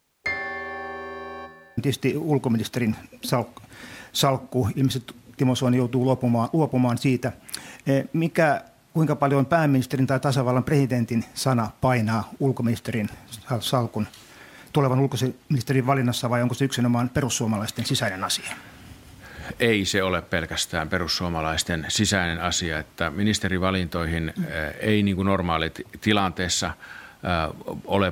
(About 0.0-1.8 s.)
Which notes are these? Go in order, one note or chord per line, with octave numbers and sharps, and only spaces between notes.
E2 G4 C#5 G5 A6 C7